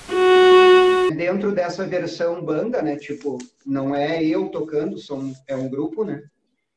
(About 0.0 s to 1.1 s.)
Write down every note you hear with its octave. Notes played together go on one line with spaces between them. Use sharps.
F#4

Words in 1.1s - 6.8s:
Dentro dessa versão banda, né? Tipo, não é eu tocando, são, é um grupo, né?